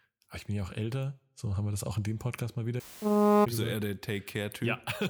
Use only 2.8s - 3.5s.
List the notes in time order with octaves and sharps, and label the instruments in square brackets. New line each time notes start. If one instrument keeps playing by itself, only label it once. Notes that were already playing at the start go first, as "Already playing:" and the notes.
[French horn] G#3